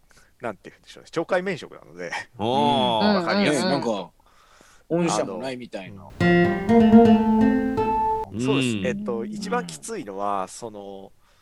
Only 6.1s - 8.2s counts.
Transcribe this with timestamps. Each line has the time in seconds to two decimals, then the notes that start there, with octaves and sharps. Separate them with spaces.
6.20 F3
6.45 G3
6.69 A#3
6.80 A3
6.92 A#3
7.05 A3
7.41 C4
7.77 A4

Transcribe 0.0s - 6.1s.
なんて言うんでしょうね懲戒免職なので、おー。わかりやすい。ねなんか、御社もないみたいな。